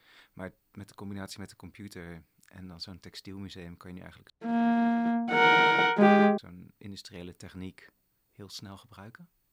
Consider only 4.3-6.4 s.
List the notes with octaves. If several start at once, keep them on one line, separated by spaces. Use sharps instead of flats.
A#3
A#4 F#5
G#3 G4